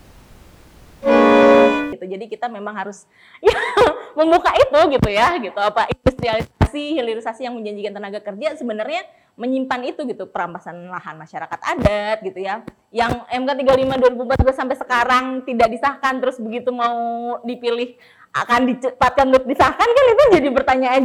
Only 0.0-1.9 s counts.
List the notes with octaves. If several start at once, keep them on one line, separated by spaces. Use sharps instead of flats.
G#3 A#3 D4 B4 C#5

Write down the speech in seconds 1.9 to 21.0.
gitu jadi kita memang harus ya membuka itu gitu ya gitu apa industrialisasi hilirisasi yang menjanjikan tenaga kerja sebenarnya menyimpan itu gitu perampasan lahan masyarakat adat gitu ya. Yang MK 35 2014 sampai sekarang tidak disahkan terus begitu mau dipilih akan dicepatkan untuk disahkan kan itu jadi pertanyaan